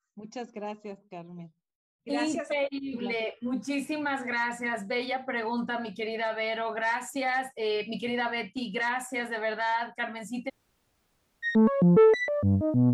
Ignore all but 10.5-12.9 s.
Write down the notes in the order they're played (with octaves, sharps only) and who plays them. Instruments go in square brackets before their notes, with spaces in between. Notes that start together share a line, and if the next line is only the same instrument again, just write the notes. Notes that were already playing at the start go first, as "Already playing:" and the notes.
[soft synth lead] A#6
A3
C#5
F3
A4
B6
D5
G2
D#4
B2